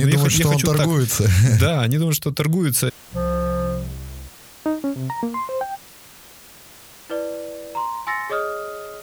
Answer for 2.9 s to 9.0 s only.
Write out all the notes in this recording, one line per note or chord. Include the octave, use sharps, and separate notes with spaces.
C2 F3
D#4
C#4
C3
A#5
A#3
C6
C5
G5
E4 B4 D5
A#5 C6
G#5 C6 E6 A6 A#6 C#7
G#4 C#5 D#5 D#6 F6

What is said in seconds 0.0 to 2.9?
но думают, я, что я он хочу торгуется. Так. Да, они думают, что торгуются